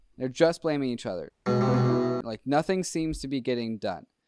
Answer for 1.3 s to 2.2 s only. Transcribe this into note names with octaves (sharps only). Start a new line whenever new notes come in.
B2 G#3
C3
B3
B2
E4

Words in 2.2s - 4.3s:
Like nothing seems to be getting done.